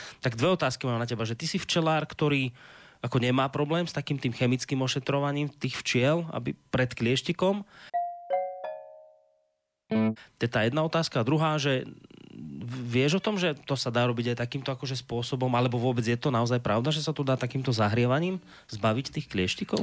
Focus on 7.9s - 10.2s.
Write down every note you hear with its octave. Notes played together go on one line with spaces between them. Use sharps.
F5
C#5 F#5
D#5 A5
A2 A3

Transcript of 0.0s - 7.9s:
Tak dve otázky mám na teba, že ty si včelár, ktorý ako nemá problém s takým tým chemickým ošetrovaním tých včiel aby pred klieštikom.